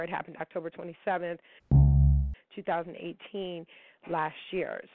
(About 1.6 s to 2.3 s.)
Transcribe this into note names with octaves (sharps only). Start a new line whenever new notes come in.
C#2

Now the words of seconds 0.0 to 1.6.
It happened October 27th,